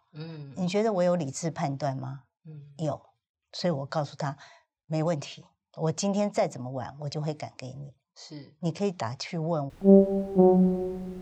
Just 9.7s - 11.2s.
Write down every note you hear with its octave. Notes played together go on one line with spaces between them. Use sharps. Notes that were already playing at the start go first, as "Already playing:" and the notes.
G3
F#3